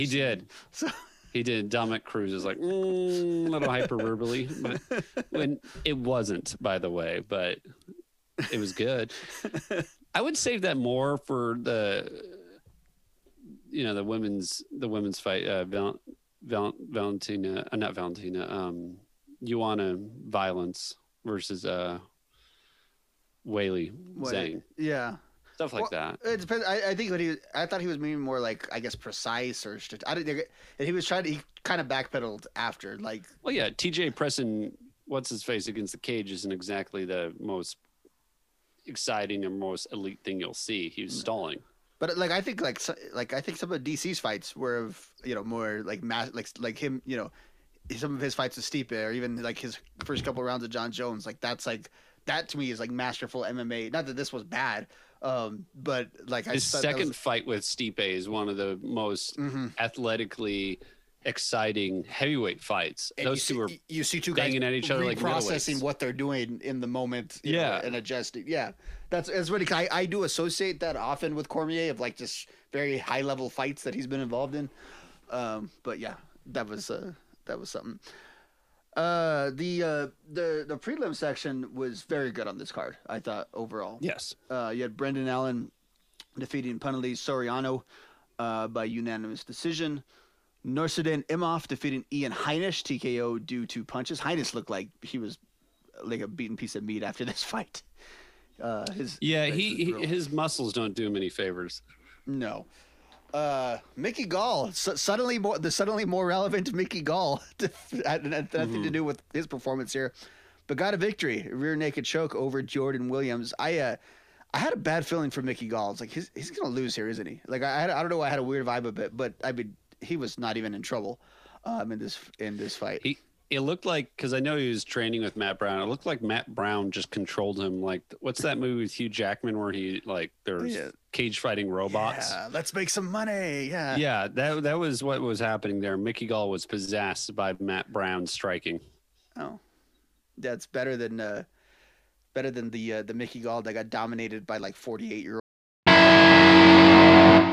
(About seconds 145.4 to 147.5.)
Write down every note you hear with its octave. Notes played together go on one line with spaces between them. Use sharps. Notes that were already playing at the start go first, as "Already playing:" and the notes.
F#2 E4